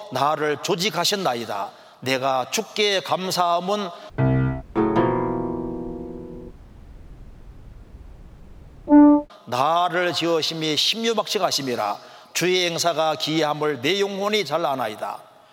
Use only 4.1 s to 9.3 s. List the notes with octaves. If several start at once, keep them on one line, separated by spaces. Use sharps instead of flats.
C2
A2 C#3 F#3 A3
B2 E3 F3 A#3
D4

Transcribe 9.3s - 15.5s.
나를 지으심이 심유박식하심이라 주의 행사가 기이함을 내 영혼이 잘 아나이다.